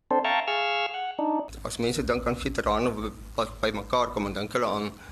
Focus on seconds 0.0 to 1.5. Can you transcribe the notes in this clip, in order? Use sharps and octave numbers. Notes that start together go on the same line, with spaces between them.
C4 D4 A4 C5
E5 F5 G5 A5 A#5 C#6
G#4 F5 C#6 E6 F6
F#5
D4 D#4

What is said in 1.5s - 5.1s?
as mense dink aan veterane wat by mekaar kom en dink hulle aan